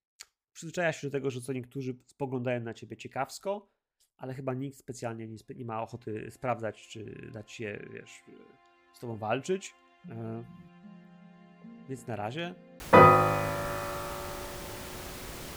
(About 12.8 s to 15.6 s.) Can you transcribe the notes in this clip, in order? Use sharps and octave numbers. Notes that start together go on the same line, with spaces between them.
G#1 B4 D#6